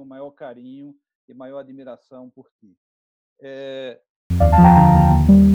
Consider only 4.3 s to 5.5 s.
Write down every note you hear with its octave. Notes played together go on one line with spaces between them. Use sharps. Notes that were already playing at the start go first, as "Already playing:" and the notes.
Already playing: F2
D#2 D5 F5
F5 A5
F3
G5 A#5
D3 G5 A#5
D#2
D#2
G3